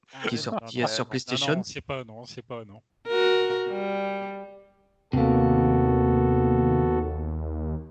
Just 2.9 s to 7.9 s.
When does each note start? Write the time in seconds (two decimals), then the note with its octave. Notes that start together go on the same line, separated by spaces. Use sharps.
3.07 F#4 A#4
3.69 G3
5.13 D#2 C3 A#3 B3 F#4 A4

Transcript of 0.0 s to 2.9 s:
Qui est Non, non, sur PlayStation. Non, c'est pas, non, c'est pas, non.